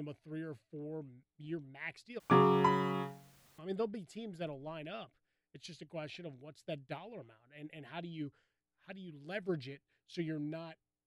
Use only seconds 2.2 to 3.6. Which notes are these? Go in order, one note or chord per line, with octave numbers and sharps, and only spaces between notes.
C#3 F#3 D6
B5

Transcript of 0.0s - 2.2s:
him a three or four year max deal.